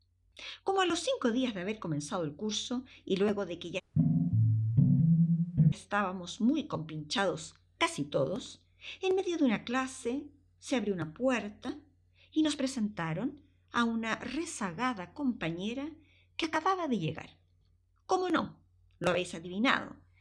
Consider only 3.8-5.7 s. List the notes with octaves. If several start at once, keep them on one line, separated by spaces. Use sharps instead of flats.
D#3 F3 A#3 C4
A2
C#3 F3 F#3 B3
E3 F3
D3 E3 A3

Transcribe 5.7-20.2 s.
estábamos muy compinchados casi todos, en medio de una clase se abrió una puerta y nos presentaron a una rezagada compañera que acababa de llegar. ¿Cómo no? Lo habéis adivinado.